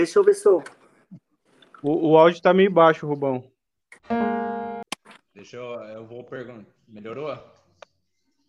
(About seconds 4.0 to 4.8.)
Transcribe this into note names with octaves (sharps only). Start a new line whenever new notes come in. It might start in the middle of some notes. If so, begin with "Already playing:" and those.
A#3
G#3